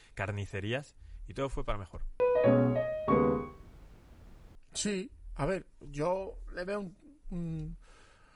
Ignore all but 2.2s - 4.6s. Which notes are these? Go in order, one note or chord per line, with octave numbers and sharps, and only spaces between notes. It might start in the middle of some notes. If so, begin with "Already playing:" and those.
Already playing: B4
D#5
B1 B2 G#3 C#4 C#5
D#5
D#2 C#3 G#3 B3 C#6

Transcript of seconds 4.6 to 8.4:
Sí, a ver, yo le veo un,